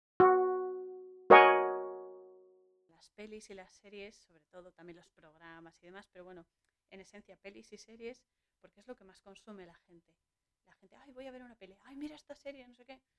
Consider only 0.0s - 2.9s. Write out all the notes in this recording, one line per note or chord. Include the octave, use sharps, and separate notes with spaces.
F#4
F#4 A#4 C#5 D#5 F#5 G#5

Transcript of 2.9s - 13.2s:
las pelis y las series, sobre todo también los programas y demás, pero bueno, en esencia pelis y series, porque es lo que más consume la gente. La gente, ay, voy a ver una peli, ay, mira esta serie, no sé qué.